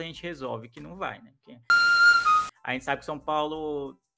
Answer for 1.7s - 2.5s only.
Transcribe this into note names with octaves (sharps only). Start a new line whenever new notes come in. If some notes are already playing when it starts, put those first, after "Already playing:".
Already playing: F6
D#6